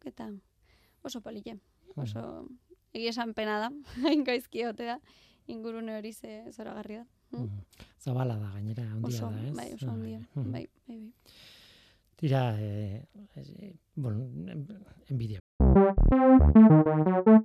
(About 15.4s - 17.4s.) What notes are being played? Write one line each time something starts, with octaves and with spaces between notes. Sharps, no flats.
C2
G3
D#1
C4
D2
A3
D#3
D#3
F#3
A3